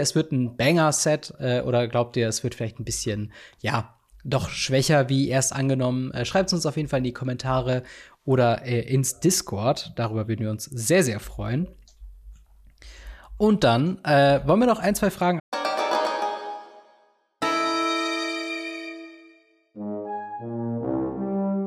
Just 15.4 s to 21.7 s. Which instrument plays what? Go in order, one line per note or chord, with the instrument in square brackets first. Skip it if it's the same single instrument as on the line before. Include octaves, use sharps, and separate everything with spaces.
[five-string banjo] D4 A#4 C#5
D#3 G4
D#4 F#4 G#4 A4 D5
D#4 G#4 B4
D#4 C#5
G#4
[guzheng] E4 A4 A#5 [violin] D#5 D7
[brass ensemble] G#2
G#5
A#2
C2
G3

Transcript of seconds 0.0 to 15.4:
es wird ein Banger-Set? Äh, oder glaubt ihr, es wird vielleicht ein bisschen, ja, doch schwächer wie erst angenommen? Äh, Schreibt es uns auf jeden Fall in die Kommentare oder äh, ins Discord. Darüber würden wir uns sehr, sehr freuen. Und dann äh, wollen wir noch ein, zwei Fragen